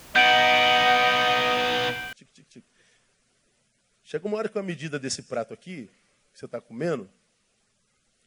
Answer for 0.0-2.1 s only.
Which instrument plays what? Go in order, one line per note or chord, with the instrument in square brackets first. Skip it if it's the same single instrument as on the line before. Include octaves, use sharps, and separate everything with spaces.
[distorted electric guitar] B3 D#4 [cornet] D#5 [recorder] F#5 [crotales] G6 D7 F#7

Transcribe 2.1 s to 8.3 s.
tic, tic, tic. Chega uma hora que a medida desse prato aqui, que você está comendo,